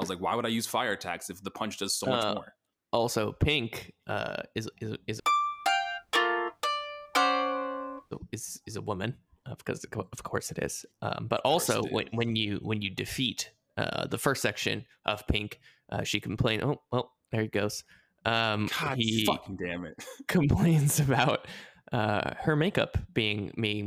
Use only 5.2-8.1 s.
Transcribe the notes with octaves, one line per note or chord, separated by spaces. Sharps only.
D6
F5 G5
A3 A#3 F4
D5
C#4 C5 D5 F#5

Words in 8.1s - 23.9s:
a, is is a woman uh, because of course it is. Um, but also when, when you when you defeat uh, the first section of pink, uh, she complains. Oh well, there he goes. Um, God he fucking damn it. complains about uh, her makeup being being